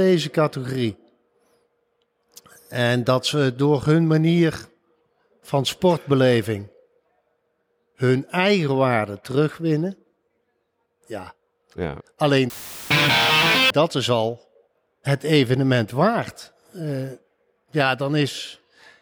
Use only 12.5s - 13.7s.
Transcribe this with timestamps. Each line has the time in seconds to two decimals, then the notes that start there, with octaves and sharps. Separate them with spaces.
12.91 D3 E3
13.10 A#2 D#4
13.29 D#3
13.43 E3 A3
13.54 C4